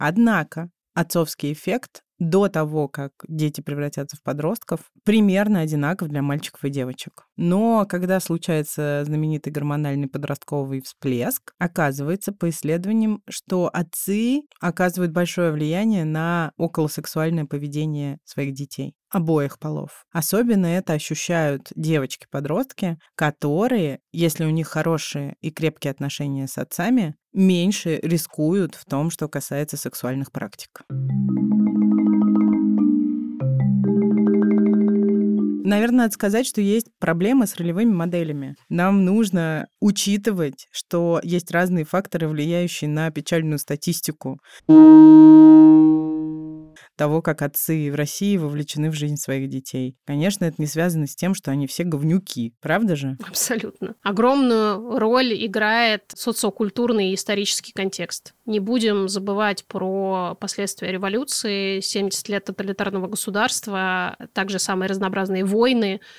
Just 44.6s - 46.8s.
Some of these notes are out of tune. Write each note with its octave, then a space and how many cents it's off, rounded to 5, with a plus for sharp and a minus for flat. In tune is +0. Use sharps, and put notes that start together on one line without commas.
D#3 +10